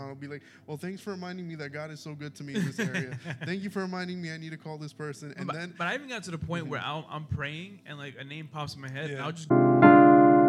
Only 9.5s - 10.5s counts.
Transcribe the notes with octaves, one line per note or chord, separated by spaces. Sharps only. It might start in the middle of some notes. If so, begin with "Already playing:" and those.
Already playing: C3 D#3 G#3 D4 F4 G4 F5
D3 G#3 D4 F4 F5